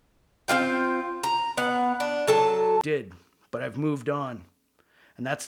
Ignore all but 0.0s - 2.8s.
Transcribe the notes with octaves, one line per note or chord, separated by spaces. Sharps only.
C4 D4 F4 G5
A#5
B3 F#5
D4
F#3 A4 A5